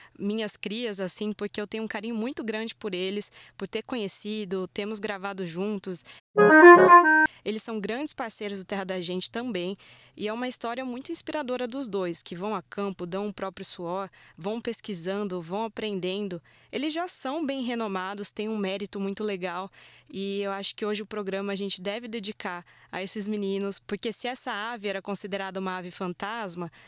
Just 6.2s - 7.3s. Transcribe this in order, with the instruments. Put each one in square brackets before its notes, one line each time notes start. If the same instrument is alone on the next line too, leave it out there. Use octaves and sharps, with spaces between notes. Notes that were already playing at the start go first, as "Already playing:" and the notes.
[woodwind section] C#3 F3 G#3 G#4
D#4
F4
C#3 F3 G#3 F#4
F4
D#4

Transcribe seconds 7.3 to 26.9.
Eles são grandes parceiros do Terra da Gente também. E é uma história muito inspiradora dos dois, que vão a campo, dão o próprio suor, vão pesquisando, vão aprendendo. Eles já são bem renomados, têm um mérito muito legal. E eu acho que hoje o programa a gente deve dedicar a esses meninos, porque se essa ave era considerada uma ave fantasma,